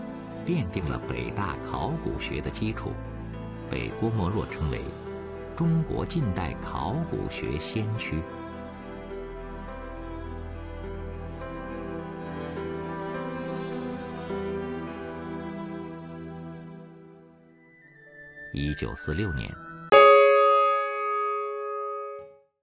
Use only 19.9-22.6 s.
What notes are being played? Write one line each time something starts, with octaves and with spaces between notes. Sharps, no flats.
G#4 C#5